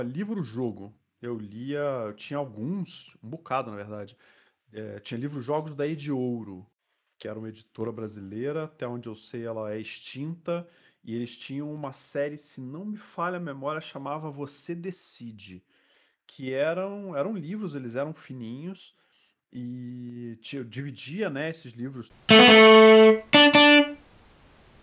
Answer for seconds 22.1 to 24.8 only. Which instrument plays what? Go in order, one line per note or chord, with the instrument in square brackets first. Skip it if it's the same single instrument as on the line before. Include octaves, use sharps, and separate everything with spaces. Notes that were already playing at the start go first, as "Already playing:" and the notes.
[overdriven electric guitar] A3
B3
A3
D4
D4